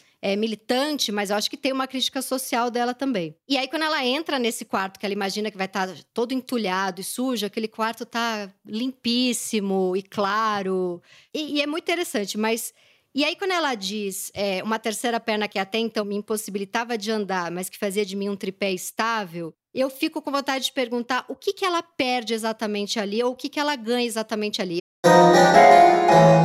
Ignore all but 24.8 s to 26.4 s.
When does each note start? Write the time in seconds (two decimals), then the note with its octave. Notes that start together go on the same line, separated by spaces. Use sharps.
25.04 F3 B3 D#4
25.33 G3 C#4 D4
25.54 G#3 E4 F5 F#5
25.71 F4
26.08 A2 E3 G#5